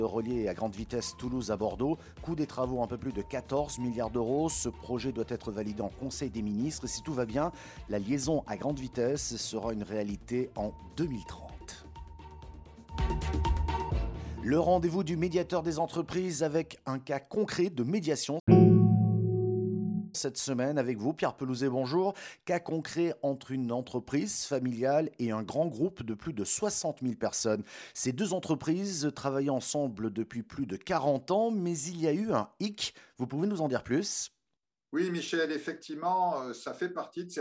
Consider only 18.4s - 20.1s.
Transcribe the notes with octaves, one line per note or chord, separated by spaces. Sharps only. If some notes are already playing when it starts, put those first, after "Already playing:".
A2 E3 F3 G#3 F#4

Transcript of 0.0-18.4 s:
relier à grande vitesse Toulouse à Bordeaux, coût des travaux un peu plus de 14 milliards d'euros. Ce projet doit être validé en Conseil des ministres. Si tout va bien, la liaison à grande vitesse sera une réalité en 2030. Le rendez-vous du médiateur des entreprises avec un cas concret de médiation